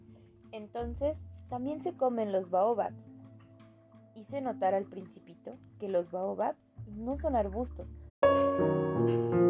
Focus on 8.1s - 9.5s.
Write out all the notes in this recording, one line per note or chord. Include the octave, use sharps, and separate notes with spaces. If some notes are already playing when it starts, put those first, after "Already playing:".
F#2 C#5
D#3 F#3
A#2
F3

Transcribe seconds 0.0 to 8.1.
Entonces, también se comen los baobabs. Hice notar al principito que los baobabs no son arbustos,